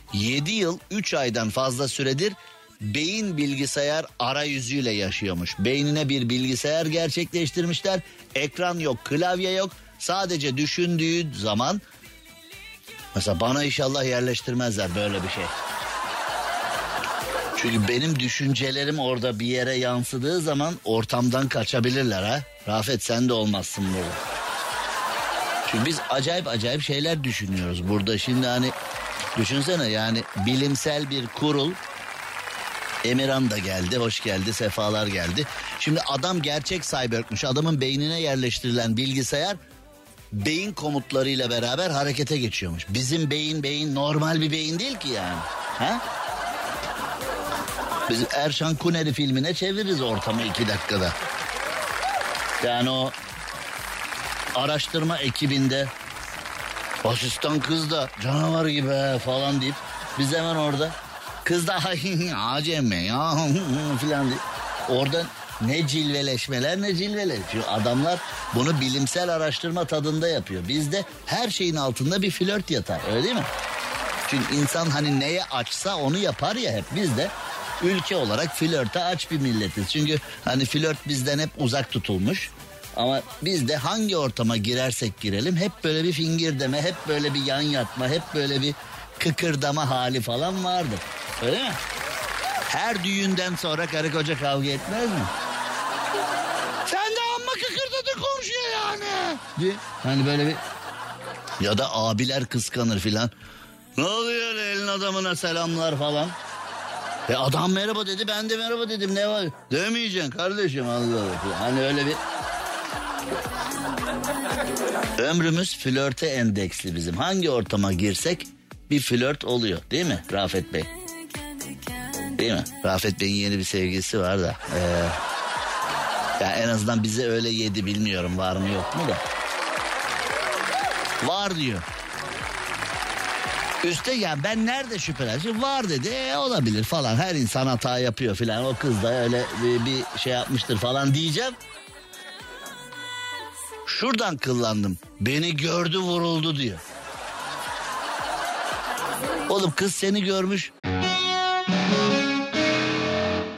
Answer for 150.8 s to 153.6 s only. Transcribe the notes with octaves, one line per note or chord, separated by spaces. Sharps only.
F#2
F#4
F#3 D4
G#3 C#5
C#4
A3 D#4